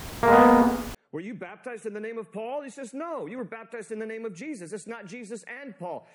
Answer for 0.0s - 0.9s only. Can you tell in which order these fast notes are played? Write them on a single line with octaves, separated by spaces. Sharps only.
A#3 G#3 B3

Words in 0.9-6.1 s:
Were you baptized in the name of Paul? He says, no, you were baptized in the name of Jesus. It's not Jesus and Paul.